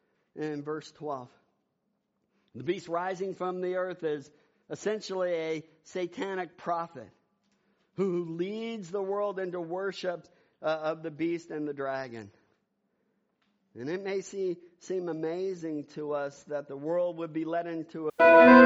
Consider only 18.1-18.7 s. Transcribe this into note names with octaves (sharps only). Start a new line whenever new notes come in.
E4 B4
B4
B3
C5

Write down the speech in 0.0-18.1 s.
in verse 12. The beast rising from the earth is essentially a satanic prophet who leads the world into worship uh, of the beast and the dragon. And it may see, seem amazing to us that the world would be led into